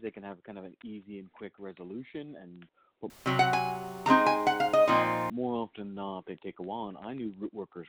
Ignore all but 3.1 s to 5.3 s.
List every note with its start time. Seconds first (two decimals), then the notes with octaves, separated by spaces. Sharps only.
3.26 C3 F#3
3.39 F#5
3.53 G#5
4.06 C#3 G#3 C4 D#4 A#5
4.26 G#5
4.47 F#5
4.60 F5
4.73 D#5
4.87 A#2 F3 C4 D#4